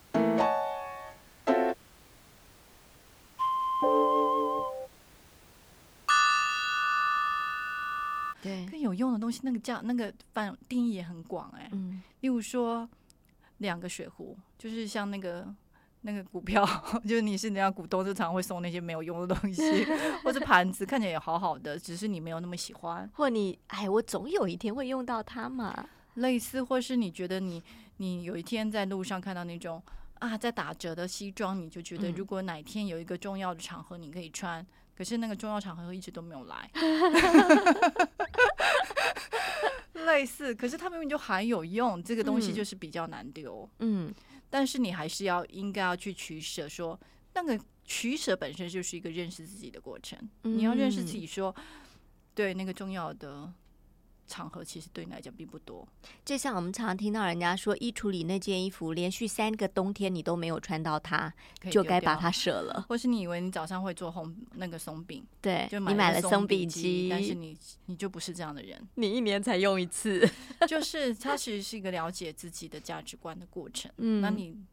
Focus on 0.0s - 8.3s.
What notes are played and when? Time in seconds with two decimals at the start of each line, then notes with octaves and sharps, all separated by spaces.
0.14 E3 A3 A#3
0.38 C#5 D#5 F#5 G#5 A5 C#6
1.47 C4 F4 F#4 A4 C#5 E5
3.39 C6
3.82 D4 A4 C5 D5 G5
6.09 D6 D#6 F#6 A6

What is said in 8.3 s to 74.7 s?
对，更有用的东西，那个价那个范定义也很广哎。嗯，例如说两个水壶，就是像那个。那个股票就是你是人家股东，就常会送那些没有用的东西，或者盘子看起来也好好的，只是你没有那么喜欢，或你哎，我总有一天会用到它嘛。类似，或是你觉得你你有一天在路上看到那种啊在打折的西装，你就觉得如果哪天有一个重要的场合你可以穿，可是那个重要场合一直都没有来。类似，可是它明明就还有用，这个东西就是比较难丢。嗯。但是你还是要应该要去取舍，说那个取舍本身就是一个认识自己的过程。你要认识自己，说对那个重要的。场合其实对你来讲并不多，就像我们常常听到人家说，衣橱里那件衣服连续三个冬天你都没有穿到它，就该把它舍了。或是你以为你早上会做红那个松饼，对，就你买了松饼机，但是你你就不是这样的人，你一年才用一次，就是它其实是一个了解自己的价值观的过程。嗯，那你